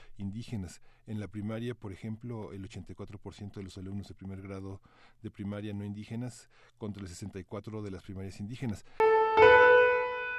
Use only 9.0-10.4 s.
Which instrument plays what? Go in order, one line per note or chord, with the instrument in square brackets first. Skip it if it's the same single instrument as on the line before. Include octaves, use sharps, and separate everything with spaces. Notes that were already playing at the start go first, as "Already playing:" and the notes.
Already playing: [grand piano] A4
A4
B4